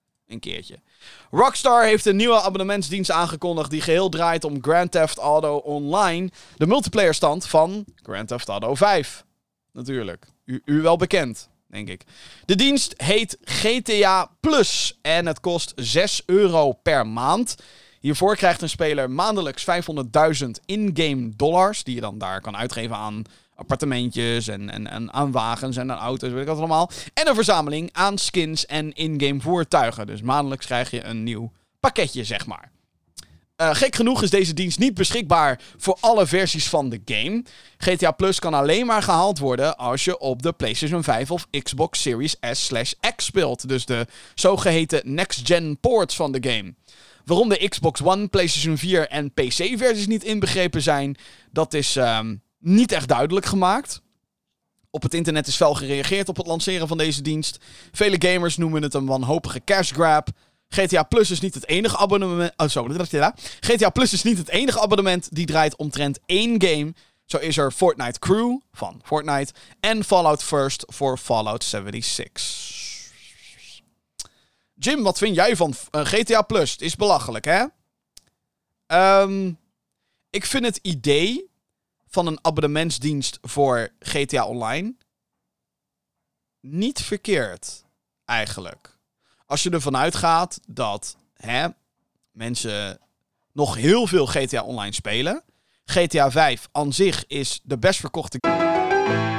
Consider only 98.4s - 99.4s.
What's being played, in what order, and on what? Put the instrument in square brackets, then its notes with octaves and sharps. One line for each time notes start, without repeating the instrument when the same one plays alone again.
[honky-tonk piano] F#2 E3 E4 E5
E4 E5
F#4 F#5
G4 G5
A2 E3